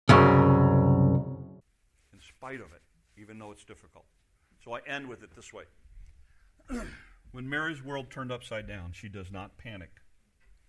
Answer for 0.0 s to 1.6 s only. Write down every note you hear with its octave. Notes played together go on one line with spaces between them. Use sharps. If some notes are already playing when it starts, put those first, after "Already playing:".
C2 F#2 C#3